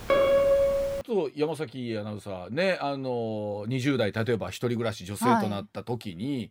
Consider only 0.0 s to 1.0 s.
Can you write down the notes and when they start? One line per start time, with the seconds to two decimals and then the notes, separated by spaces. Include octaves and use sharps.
0.10 C#5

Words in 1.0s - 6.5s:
ちょっと山崎アナウンサーね、あの20代例えば一人暮らし女性となった時に、はい、